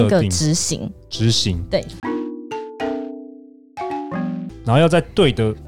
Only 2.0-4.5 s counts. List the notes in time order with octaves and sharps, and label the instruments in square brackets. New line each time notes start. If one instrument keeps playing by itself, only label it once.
[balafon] B3 D4 D#4 F4 A#4
A4 A5
C4 D4 A4 A#4 E5 G5
F#4 F5 F#5 G#5
D4 G#5
F3 G3 B3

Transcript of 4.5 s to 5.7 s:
然后要在对的。